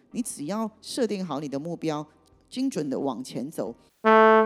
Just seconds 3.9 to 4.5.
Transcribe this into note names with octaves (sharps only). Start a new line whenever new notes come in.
A3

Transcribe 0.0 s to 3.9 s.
你只要设定好你的目标，精准的往前走，